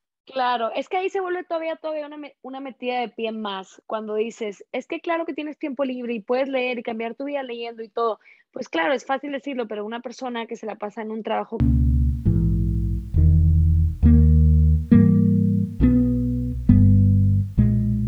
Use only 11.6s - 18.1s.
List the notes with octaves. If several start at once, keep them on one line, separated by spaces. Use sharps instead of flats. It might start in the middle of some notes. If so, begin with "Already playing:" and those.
Already playing: C#2 B2 A#3 C#4
A#1 G#2 E3
E1 E2 D#3
D#2 D#3 A#3
G#2 E3 G3 A#3
B1 B2 G3 B3
G1 G2 G3 B3
B1 A#2 G#3